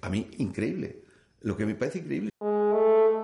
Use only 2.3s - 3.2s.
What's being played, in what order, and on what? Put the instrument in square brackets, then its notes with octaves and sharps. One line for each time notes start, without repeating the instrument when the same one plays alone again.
[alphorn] G#3
A3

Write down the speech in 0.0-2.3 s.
a mí increíble. Lo que me parece increíble